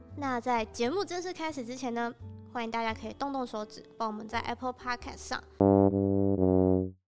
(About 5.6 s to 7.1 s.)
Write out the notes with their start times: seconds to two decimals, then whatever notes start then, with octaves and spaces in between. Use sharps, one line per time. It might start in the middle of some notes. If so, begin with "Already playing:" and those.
Already playing: G2
5.92 G2
6.38 F#2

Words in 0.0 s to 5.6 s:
那在节目正式开始之前呢，欢迎大家可以动动手指，帮我们在 Apple Podcast 上